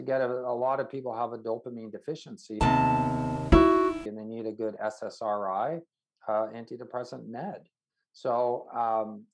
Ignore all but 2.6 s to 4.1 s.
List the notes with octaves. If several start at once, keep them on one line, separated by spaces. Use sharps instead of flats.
D#2 C3 B3 A5
D#4 E4 F#4